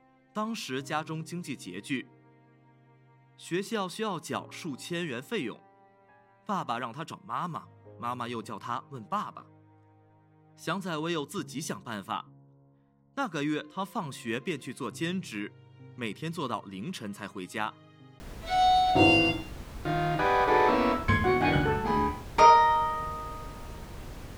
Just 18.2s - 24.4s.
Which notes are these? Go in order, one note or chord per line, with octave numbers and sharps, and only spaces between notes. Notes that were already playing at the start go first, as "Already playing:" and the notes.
E5 F#5
G#1 A2 E3 F5
D#3 F4
G4 B4 D5 D#5 F#5 G#5
D#4 F#4 G#4 A4 B4 D5
A#3 B3 C#4 E4 E5
D#2 G#2 A3 C6 G#6 C#7
E2 A#2 D3 F#4 F#5
F#2 A2 D#3 E3 D4 F#5 G#5
F#1 C#2 F#6
A4
D2 A2 G#4 B5
A#4 D#5